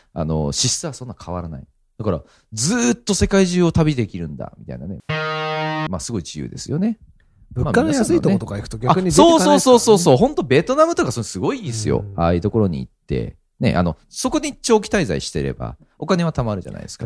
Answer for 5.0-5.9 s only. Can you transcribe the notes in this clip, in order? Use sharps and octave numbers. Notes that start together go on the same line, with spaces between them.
D#3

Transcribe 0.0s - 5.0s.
あの、支出はそんな変わらない。だから、ずっと世界中を旅できるんだ、みたいなね。